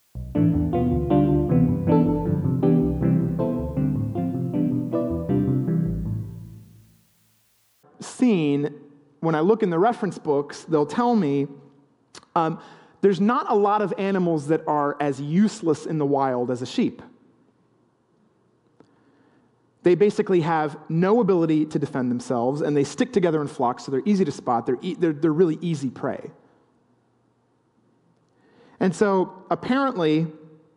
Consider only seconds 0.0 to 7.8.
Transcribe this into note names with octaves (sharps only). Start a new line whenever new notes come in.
B1
A2 E3 A3 D4
E2
B2 B3 F4
D2
D3 G3 D4 F4
D2
C3 E3 B3
G2
E3 B3 D4 A4
G1
G2 D3 F3
C3
E3 B3 D4 G4
C2
C3 E3 G3 C4
B2
B3 E4 A4 C5
D2
D3 G3 C4
A2
F3 C4 F4
C3
E3 G3 B3 D4
B2
B3 E4 B4 D5
E2
C3 G3 D4 F4
C3
E3 G3
A1
A2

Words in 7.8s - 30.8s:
seen, when I look in the reference books, they'll tell me um, there's not a lot of animals that are as useless in the wild as a sheep. They basically have no ability to defend themselves, and they stick together in flocks, so they're easy to spot. They're, e- they're, they're really easy prey. And so apparently,